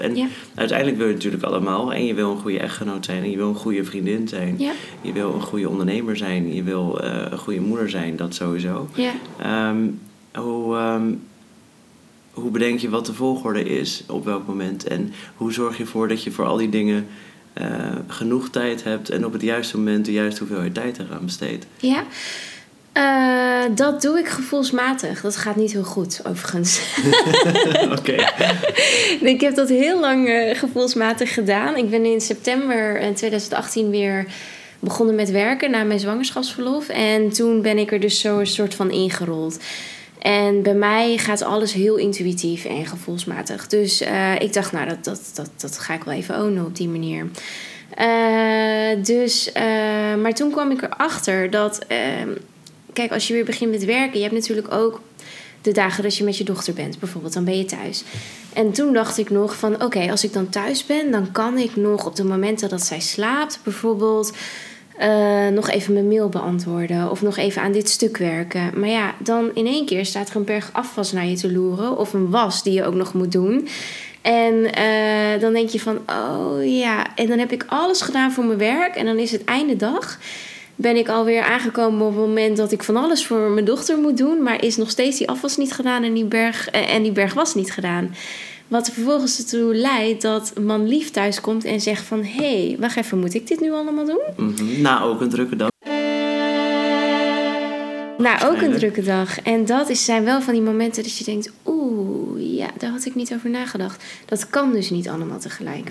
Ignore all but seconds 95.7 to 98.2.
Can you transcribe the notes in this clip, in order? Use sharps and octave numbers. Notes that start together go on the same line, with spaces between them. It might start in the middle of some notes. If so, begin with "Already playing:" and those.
A3 D4